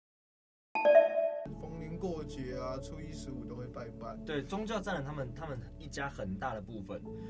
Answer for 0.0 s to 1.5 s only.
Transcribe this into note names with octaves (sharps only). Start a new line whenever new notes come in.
A5
D5
E5